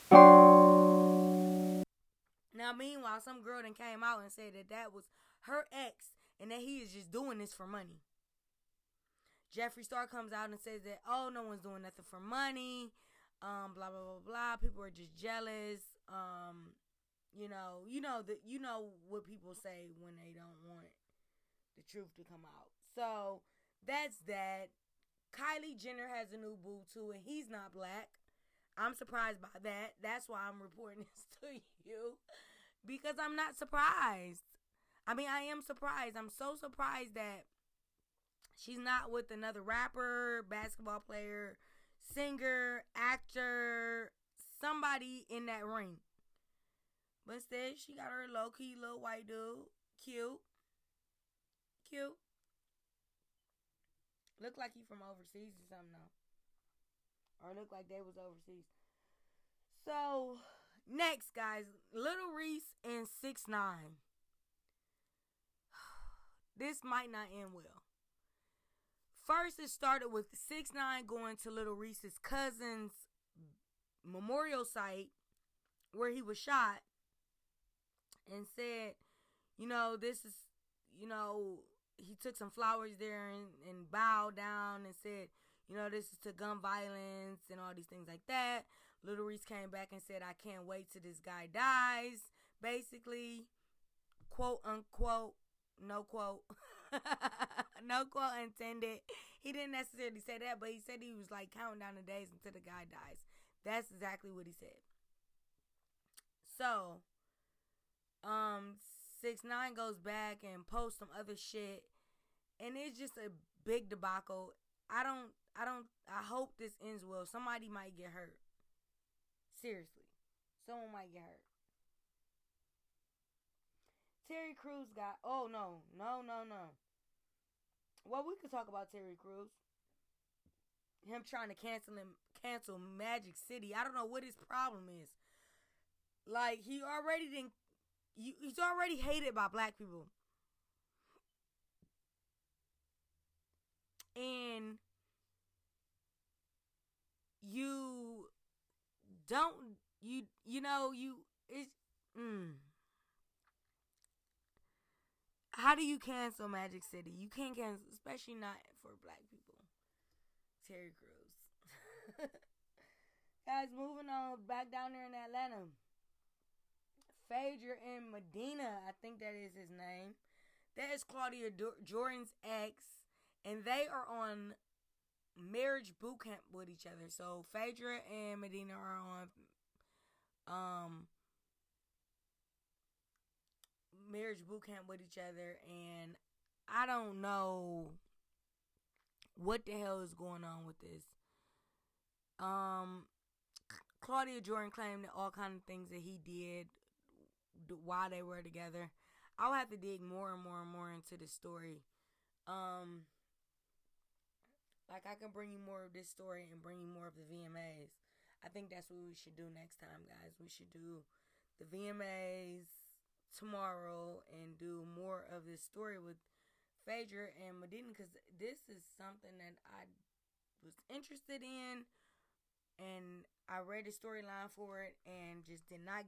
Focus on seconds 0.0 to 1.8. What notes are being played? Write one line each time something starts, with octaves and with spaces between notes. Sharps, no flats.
F#3 D4 G5 C6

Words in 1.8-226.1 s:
Now, meanwhile, some girl then came out and said that that was her ex, and that he is just doing this for money. Jeffree Star comes out and says that oh, no one's doing nothing for money. Um, blah blah blah blah. People are just jealous. Um, you know, you know that you know what people say when they don't want the truth to come out. So that's that. Kylie Jenner has a new boo too, and he's not black. I'm surprised by that. That's why I'm reporting this to you because I'm not surprised. I mean, I am surprised. I'm so surprised that she's not with another rapper, basketball player, singer, actor, somebody in that ring. But instead, she got her low key little white dude. Cute. Cute. Look like he from overseas or something though. Or look like they was overseas. So next guys, Little Reese and Six Nine. This might not end well. First, it started with Six Nine going to Little Reese's cousin's memorial site where he was shot and said, you know, this is, you know, he took some flowers there and, and bowed down and said, you know, this is to gun violence and all these things like that. Little Reese came back and said, I can't wait till this guy dies. Basically, quote unquote, no quote, no quote intended. He didn't necessarily say that, but he said he was like counting down the days until the guy dies. That's exactly what he said. So, um, six nine goes back and posts some other shit, and it's just a big debacle. I don't, I don't, I hope this ends well. Somebody might get hurt. Seriously, someone might get hurt. Terry Crews got. Oh no, no, no, no. Well, we could talk about Terry Crews. Him trying to cancel him, cancel Magic City. I don't know what his problem is. Like he already didn't you, he's already hated by black people. And you don't you you know you it's mm. how do you cancel Magic City? You can't cancel, especially not for black people. Terry Crews. Guys, moving on back down there in Atlanta. Phaedra and Medina, I think that is his name. That is Claudia Jordan's ex, and they are on marriage boot camp with each other. So Phaedra and Medina are on um marriage boot camp with each other, and I don't know what the hell is going on with this. Um, Claudia Jordan claimed that all kind of things that he did why they were together. I'll have to dig more and more and more into the story. Um, like I can bring you more of this story and bring you more of the VMAs. I think that's what we should do next time, guys. We should do the VMAs tomorrow and do more of this story with Phaedra and Medina because this is something that I was interested in and I read the storyline for it and just did not